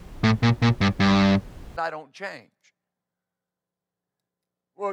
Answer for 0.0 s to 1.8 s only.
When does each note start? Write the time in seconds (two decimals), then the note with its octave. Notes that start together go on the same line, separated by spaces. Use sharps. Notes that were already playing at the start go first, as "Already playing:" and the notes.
0.24 A2
0.43 A#2
0.62 A#2
0.81 G2
1.00 G2